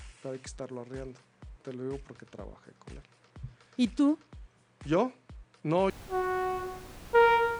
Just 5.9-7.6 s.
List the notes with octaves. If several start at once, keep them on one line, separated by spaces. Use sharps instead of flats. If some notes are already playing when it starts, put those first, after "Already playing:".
F#4
A#4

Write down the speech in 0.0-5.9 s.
Pero hay que estarlo arreando. Te lo digo porque trabajé con él. ¿Y tú? ¿Yo? No,